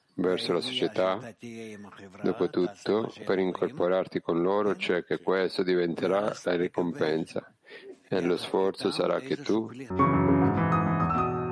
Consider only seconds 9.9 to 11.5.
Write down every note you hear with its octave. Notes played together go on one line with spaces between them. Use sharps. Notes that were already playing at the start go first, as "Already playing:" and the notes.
Already playing: F#2
C#3 E3 C#6
F#2
C#3 E3
G#2
E3
G#2 D#6
E3
E2 D#6
E6
B2 D#6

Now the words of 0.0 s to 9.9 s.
verso la società, dopotutto, per incorporarti con loro, cioè che questo diventerà la ricompensa. E lo sforzo sarà che tu,